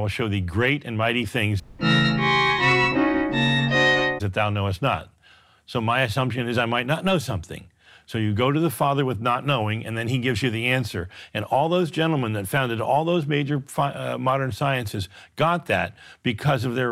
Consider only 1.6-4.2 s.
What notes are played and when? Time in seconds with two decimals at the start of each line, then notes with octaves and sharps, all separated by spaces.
1.80 C#3 E3 A3 E6 F6 A#6
2.19 G4 G#5 C6 C#6 A#6
2.60 C3 F#4 B5 C#6 E6
2.94 C#4 D#4 E4 F#4
3.29 C#3 A#3 A5 A#6
3.69 D4 F#4 C5 D#5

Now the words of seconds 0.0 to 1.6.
will show thee great and mighty things